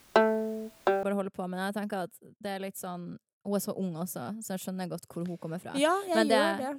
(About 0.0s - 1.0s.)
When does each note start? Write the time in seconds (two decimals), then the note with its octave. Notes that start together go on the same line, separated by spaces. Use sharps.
0.16 A3
0.87 G3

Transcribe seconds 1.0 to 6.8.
bare holde på, men jeg tenker at det er litt sånn Hun er så ung også, så jeg skjønner godt hvor hun kommer fra. Ja, men, det, det.